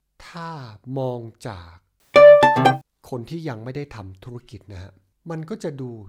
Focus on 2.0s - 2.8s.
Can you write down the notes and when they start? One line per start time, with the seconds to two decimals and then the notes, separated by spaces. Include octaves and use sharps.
2.16 D2 D5
2.43 A5
2.56 C3 D#3
2.65 G5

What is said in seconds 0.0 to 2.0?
ถ้ามองจาก